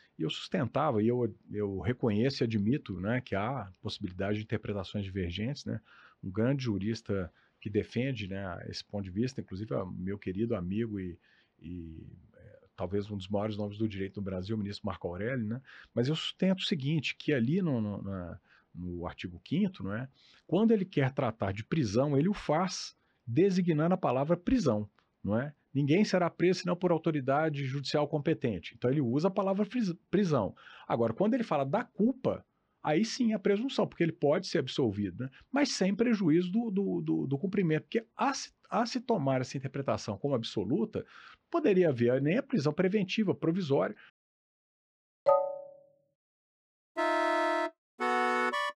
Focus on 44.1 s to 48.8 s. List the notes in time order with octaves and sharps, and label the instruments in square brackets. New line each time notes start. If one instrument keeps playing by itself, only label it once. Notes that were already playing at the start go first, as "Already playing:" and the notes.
[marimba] C#5 D5 F#5 A5 D#6
[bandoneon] D#4 F4 E5
B3 F#4 A4 F#5
D5 B5 C#6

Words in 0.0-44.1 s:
E eu sustentava, e eu, eu reconheço e admito né, que há possibilidade de interpretações divergentes. Né? Um grande jurista que defende né, esse ponto de vista, inclusive é meu querido amigo e, e é, talvez um dos maiores nomes do direito no Brasil, o ministro Marco Aurélio, né? mas eu sustento o seguinte, que ali no, no, na, no artigo 5 não é? Quando ele quer tratar de prisão, ele o faz designando a palavra prisão, não é? Ninguém será preso senão por autoridade judicial competente. Então ele usa a palavra pris- prisão. Agora, quando ele fala da culpa, aí sim a presunção, porque ele pode ser absolvido, né? mas sem prejuízo do, do, do, do cumprimento. Porque a se, a se tomar essa interpretação como absoluta, poderia haver nem a prisão preventiva, provisória.